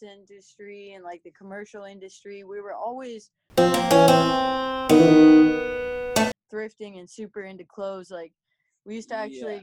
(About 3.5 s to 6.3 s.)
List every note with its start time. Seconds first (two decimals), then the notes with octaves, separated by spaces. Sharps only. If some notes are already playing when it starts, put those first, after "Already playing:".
3.57 F3 C4
3.74 A#3
3.91 E3 C#4
4.08 C4
4.89 D#3 B3
4.99 E3
5.07 D#3
6.16 A3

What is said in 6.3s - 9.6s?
thrifting and super into clothes. Like we used to actually Yeah.